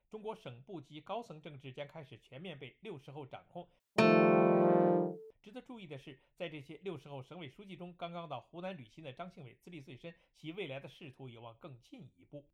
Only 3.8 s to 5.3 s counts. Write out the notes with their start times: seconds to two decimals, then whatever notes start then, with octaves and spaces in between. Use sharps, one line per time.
3.98 D#3 F3 G3 A3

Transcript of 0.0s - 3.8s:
中国省部级高层政治将开始全面被六十后掌控。